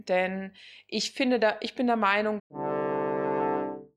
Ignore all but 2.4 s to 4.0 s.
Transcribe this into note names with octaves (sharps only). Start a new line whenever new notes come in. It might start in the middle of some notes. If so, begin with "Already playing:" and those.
C2 D3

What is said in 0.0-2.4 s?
Denn ich finde da, ich bin der Meinung,